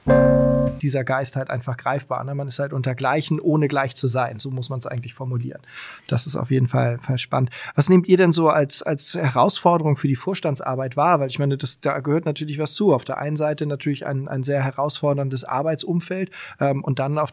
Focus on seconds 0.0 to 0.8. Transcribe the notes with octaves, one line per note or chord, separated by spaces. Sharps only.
G#1 C#3 A#3 C4 C5 D5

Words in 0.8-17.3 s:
dieser Geist halt einfach greifbar. Ne? Man ist halt unter Gleichen, ohne gleich zu sein. So muss man es eigentlich formulieren. Das ist auf jeden Fall, Fall spannend. Was nehmt ihr denn so als, als Herausforderung für die Vorstandsarbeit wahr? Weil ich meine, das, da gehört natürlich was zu. Auf der einen Seite natürlich natürlich ein, ein sehr herausforderndes Arbeitsumfeld ähm, und dann auf